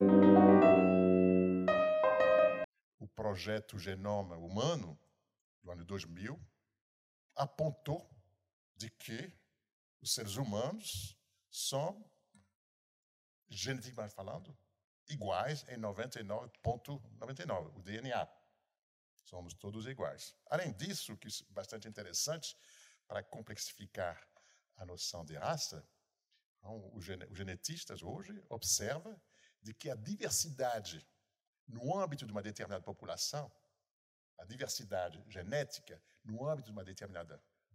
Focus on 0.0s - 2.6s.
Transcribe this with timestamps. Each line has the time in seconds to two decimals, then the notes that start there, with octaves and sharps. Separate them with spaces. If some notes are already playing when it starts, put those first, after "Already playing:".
Already playing: G2 B3 C4
0.09 D#4
0.22 D#4
0.36 F#4
0.48 G4
0.61 F#2 E5
1.68 D#5
2.03 C5
2.20 D#5
2.39 D#5